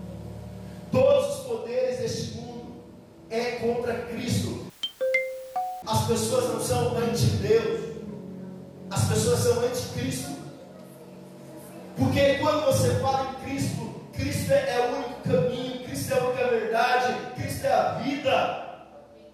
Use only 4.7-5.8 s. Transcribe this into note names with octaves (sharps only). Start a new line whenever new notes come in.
G7
C5
C7
F#5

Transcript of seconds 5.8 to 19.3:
As pessoas não são anti-Deus, as pessoas são anticristo. Porque quando você fala em Cristo, Cristo é, é o único caminho Cristo é a única verdade, Cristo é a vida,